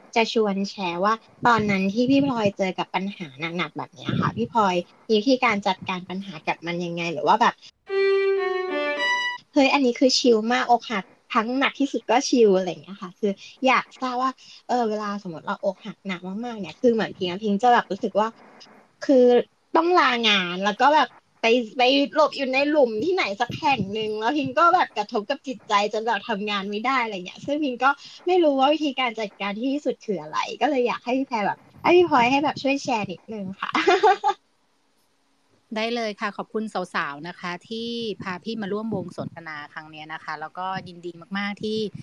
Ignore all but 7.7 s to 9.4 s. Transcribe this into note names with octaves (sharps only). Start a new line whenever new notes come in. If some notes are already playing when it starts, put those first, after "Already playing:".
G4
F#4
D4
B5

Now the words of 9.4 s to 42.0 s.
เฮ้ยอันนี้คือชิลมากอกหักครั้งหนักที่สุดก็ชิลอะไรอย่างเงี้ยค่ะ คืออยากทราบว่าเออเวลาสมมติเราอกหักหนักมากๆเนี่ยคือเหมือนพิงพิงจะแบบรู้สึกว่าคือต้องลางานแล้วก็แบบไปไปหลบอยู่ในหลุมที่ไหนสักแห่งหนึ่งแล้วพิงก็แบบกระทบกับจิตใจจนแบบทำงานไม่ได้อะไรเงี้ย ซึ่งพิงก็ไม่รู้ว่าวิธีการจัดการที่ที่สุดคืออะไร ก็เลยอยากให้พี่แพรแบบให้พี่พลอยให้แบบช่วยแชร์นิดนึงค่ะได้เลยค่ะ ขอบคุณสาวๆนะคะ ที่พาพี่มาร่วมวงสนทนาครั้งเนี้ยนะคะ แล้วก็ยินดีมากๆที่